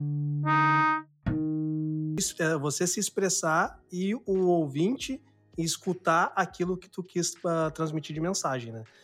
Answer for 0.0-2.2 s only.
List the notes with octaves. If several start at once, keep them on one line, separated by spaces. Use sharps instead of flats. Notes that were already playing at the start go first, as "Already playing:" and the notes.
Already playing: D3
D#4
D#3